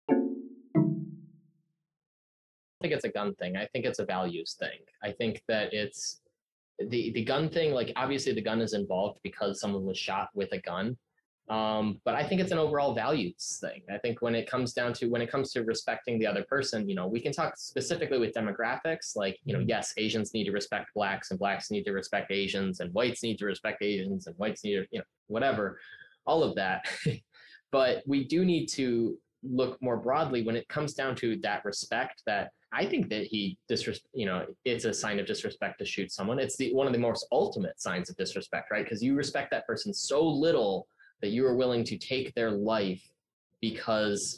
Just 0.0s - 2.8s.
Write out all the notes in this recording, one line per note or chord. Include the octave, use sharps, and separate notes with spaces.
A#3 C4 C#4 F4 F#4 A4
D3 D#3 F3 G#3 D#4 E4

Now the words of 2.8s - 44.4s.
think it's a gun thing. I think it's a values thing. I think that it's the the gun thing. Like obviously, the gun is involved because someone was shot with a gun um, but I think it's an overall values thing. I think when it comes down to when it comes to respecting the other person, you know, we can talk specifically with demographics, like, you know, mm-hmm. yes, Asians need to respect blacks and blacks need to respect Asians and whites need to respect Asians and whites need to, you know, whatever, all of that. but we do need to look more broadly when it comes down to that respect that I think that he disres- you know, it's a sign of disrespect to shoot someone. It's the one of the most ultimate signs of disrespect, right? Because you respect that person so little that you are willing to take their life because